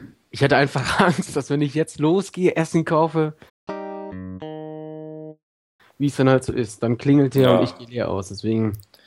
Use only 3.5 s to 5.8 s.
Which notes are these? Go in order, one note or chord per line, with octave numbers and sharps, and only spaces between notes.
G3 D#4 G4
F#2
D#3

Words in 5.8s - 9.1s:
wie es dann halt so ist, dann klingelt der ja. und ich gehe leer aus. Deswegen